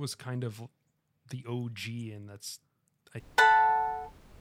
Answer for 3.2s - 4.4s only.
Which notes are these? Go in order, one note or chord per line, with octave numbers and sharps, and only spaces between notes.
A4 F#5 A5 B5